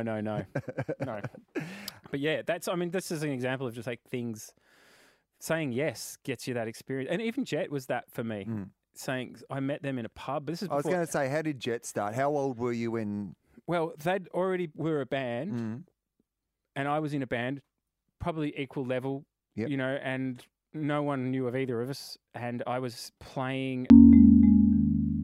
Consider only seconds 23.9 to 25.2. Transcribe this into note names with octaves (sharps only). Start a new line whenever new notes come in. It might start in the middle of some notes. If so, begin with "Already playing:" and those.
Already playing: E2 A#3 C#4
G#3
G#3
D#3